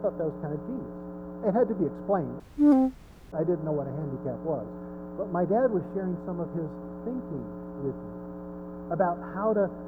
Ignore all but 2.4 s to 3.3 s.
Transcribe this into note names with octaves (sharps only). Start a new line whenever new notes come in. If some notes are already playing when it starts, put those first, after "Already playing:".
D4
C4